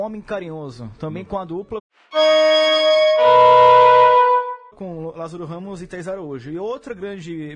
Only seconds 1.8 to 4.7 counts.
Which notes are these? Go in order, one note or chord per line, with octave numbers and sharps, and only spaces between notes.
D#4 D#5 C#6 G#6
A#4 B4